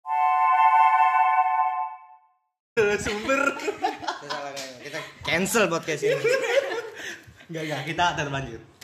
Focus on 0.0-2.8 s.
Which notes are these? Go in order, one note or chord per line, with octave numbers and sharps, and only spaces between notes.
F#5 A5 C6